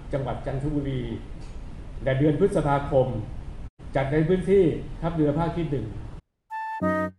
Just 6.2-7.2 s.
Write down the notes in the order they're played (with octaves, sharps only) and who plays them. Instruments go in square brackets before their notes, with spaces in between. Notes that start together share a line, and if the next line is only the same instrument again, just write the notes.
[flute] A5
[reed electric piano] F#2 [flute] D#4